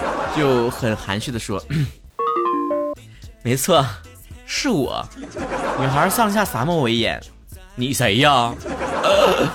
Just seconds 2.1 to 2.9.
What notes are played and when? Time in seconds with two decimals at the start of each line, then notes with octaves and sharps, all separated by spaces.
2.19 A#4 C#6
2.27 D#6
2.36 F4 D6
2.45 C6
2.53 D4
2.70 D5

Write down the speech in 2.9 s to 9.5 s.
没错，是我。女孩上下撒么我一眼，你谁呀？